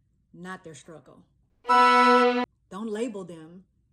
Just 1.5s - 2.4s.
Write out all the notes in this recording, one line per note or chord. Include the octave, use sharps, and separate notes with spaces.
B3 B4 B5 E6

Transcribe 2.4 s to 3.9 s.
Don't label them